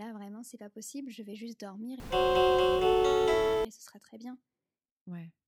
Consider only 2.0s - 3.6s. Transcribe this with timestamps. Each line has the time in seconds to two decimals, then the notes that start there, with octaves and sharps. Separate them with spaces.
2.12 F#3 C5
2.35 F#3
2.59 F#3
2.82 F#3 A4
3.05 C#4
3.28 E4